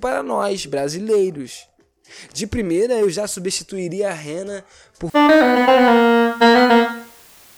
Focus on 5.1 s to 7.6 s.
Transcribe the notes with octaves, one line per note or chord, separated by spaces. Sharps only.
D4
D#4
B3
B3
C4
B3
A#3
A#3
B3
A#3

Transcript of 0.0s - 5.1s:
para nós, brasileiros. De primeira, eu já substituiria a rena por